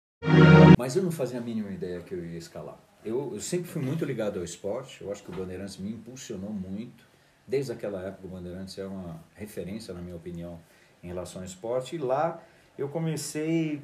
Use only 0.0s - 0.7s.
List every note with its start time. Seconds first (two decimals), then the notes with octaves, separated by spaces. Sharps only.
0.21 F2 D#3 F#3 A#4